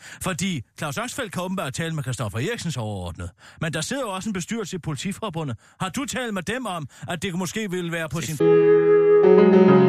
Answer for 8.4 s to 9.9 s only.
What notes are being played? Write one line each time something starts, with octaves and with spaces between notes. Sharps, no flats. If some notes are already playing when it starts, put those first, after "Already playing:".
Already playing: E3 G#4
F#3
G#3
F#3
C#3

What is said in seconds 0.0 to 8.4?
Fordi Claus Oxfeldt kan åbenbart tale med Christoffer Eriksens overordnede. Men der sidder jo også en bestyrelse i politiforbundet. Har du talt med dem om, at det måske ville være på sin plads?